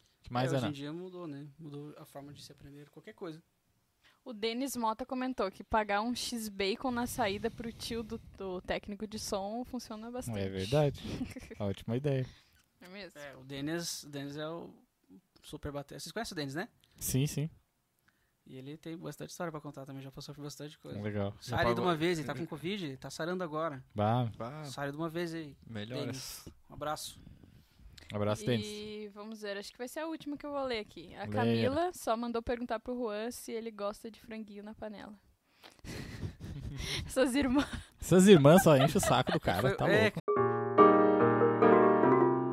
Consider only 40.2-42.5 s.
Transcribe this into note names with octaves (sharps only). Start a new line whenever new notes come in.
G#4
A#2 G4
G3 A#3 D#4 G#4
A#2 A#4
A#4
G3 A#3 D#4 A4
F#4
G4
C3 F4
F#4
F4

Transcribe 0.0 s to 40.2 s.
Que mais, é, hoje em dia mudou, né? Mudou a forma de se aprender qualquer coisa. O Denis Mota comentou que pagar um X-Bacon na saída pro tio do, do técnico de som funciona bastante. É verdade. Ótima ideia. É mesmo? É, o Denis, o Denis é o super bater. Vocês conhecem o Denis, né? Sim, sim. E ele tem bastante história pra contar também, já passou por bastante coisa. Legal. Sare de uma vez, ele tá com Covid, tá sarando agora. Bah, Ah, Sare de uma vez aí. melhoras. Um abraço. Abraço, Denis. E vamos ver, acho que vai ser a última que eu vou ler aqui. A Leia. Camila só mandou perguntar pro Juan se ele gosta de franguinho na panela. Essas irmãs. Essas irmãs só enchem o saco do cara, Foi- tá é, louco.